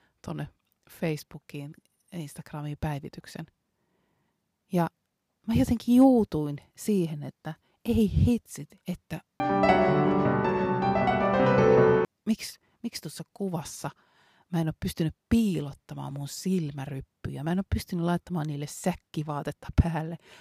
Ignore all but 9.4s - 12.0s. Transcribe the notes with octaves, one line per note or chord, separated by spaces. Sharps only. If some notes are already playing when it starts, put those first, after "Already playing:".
Already playing: C3 D4 G5
G3
E5
F#3 F#5
D3
G3
B2
F#3 A5
C3
G3 G5
E5
B2
F#5
G3 D5
C5
C3
B4
F#3 A4
B2